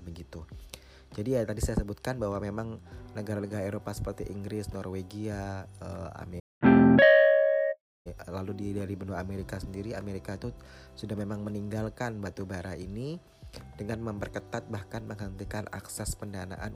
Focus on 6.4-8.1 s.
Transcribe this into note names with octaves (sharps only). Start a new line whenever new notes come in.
C2 F2 A3 C4 G4
C#5 D#5